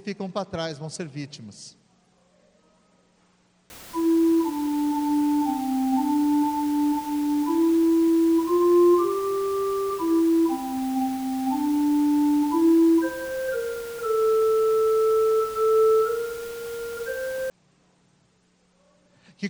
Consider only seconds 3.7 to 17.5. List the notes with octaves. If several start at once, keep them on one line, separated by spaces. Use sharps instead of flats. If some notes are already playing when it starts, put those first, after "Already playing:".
E4
D4
D4
C4
D4
D4
D4
E4
F4
G4
E4
C4
C4
D4
E4
C5
A#4
A4
A4
A#4
C5